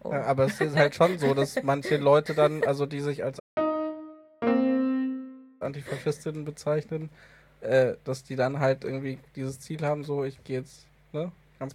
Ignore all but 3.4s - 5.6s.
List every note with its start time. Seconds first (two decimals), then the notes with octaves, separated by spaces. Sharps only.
3.57 D#4
4.42 A#3
4.47 C4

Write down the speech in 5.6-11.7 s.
Antifaschistinnen bezeichnen, äh, dass die dann halt irgendwie dieses Ziel haben, so ich gehe jetzt, ne, ganz